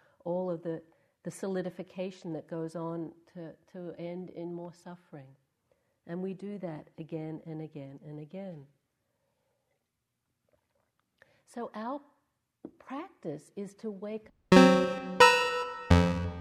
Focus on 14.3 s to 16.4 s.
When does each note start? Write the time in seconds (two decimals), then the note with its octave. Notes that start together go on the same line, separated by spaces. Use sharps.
14.52 F#3 C4
15.20 B4 A#5 E6
15.90 F2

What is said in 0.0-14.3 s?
all of the, the solidification that goes on to, to end in more suffering. And we do that again and again and again. So, our practice is to wake